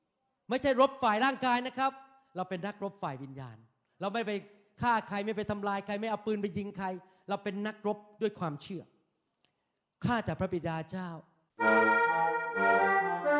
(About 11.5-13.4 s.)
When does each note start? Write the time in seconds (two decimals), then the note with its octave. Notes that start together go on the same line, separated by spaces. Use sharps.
11.60 A2 A#4
12.07 E3
12.54 G2 A#4
12.78 G4
13.01 F3
13.24 D4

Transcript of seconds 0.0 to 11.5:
ไม่ใช่รบฝ่ายร่างกายนะครับเราเป็นนักรบฝ่ายวิญญาณเราไม่ไปฆ่าใครไม่ไปทำลายใครไม่เอาปืนไปยิงใครเราเป็นนักรบด้วยความเชื่อข้าแต่พระบิดาเจ้า